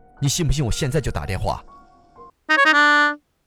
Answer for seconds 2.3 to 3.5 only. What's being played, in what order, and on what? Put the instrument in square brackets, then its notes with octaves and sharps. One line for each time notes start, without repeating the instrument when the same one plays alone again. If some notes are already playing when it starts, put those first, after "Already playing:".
[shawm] D#4
C#5
D#4
D4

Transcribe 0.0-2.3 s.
你信不信？我现在就打电话。”